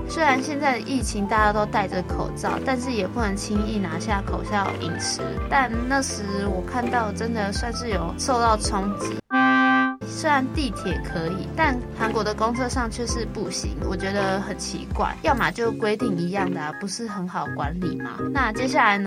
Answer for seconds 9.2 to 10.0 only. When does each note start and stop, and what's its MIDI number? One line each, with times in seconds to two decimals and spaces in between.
9.33 9.90 60
9.33 9.88 67